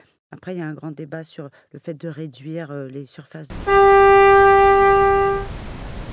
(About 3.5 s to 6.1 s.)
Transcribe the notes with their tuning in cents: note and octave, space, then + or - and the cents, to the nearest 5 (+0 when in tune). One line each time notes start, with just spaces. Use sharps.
G4 +10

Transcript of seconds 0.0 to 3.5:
Après, il y a un grand débat sur le fait de réduire euh, les surfaces